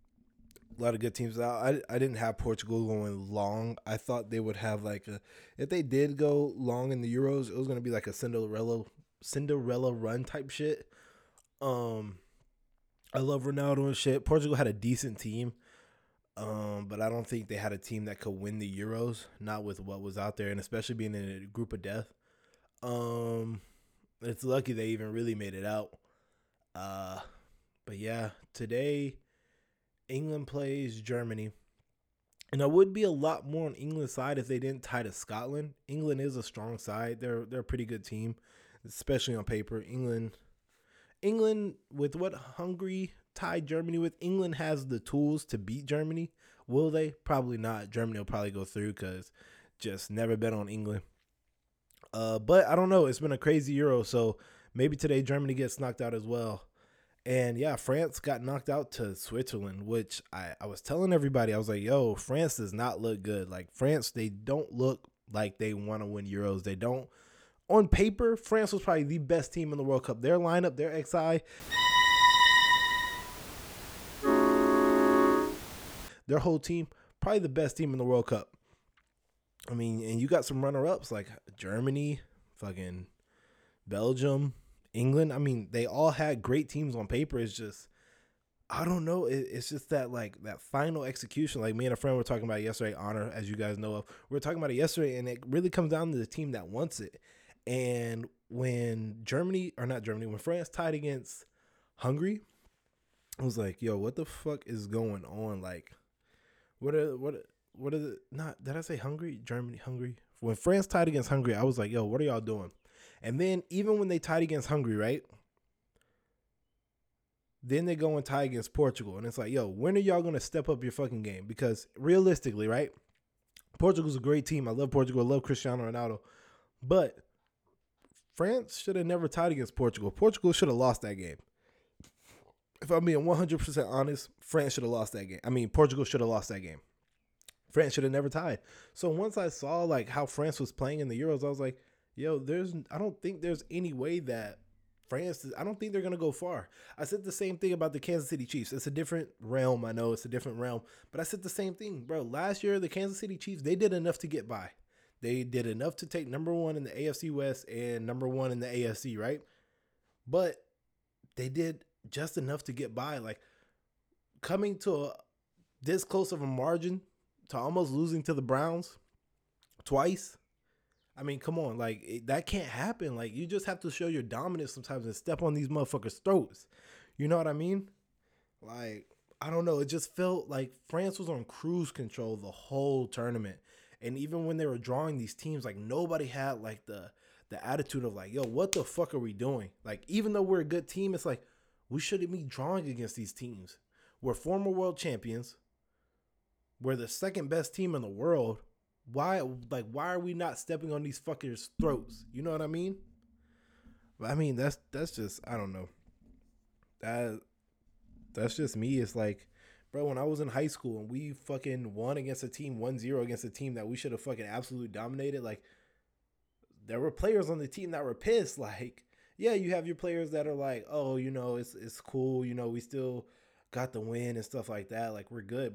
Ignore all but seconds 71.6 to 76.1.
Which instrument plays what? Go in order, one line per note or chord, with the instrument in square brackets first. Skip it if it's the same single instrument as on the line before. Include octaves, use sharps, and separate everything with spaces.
[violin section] B5 A#6
[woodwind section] A3 C#4 D#4 F4 F#4 G#4